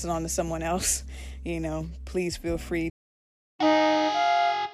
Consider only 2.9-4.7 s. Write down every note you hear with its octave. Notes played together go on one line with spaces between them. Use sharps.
D#4 F#4 G#4
F5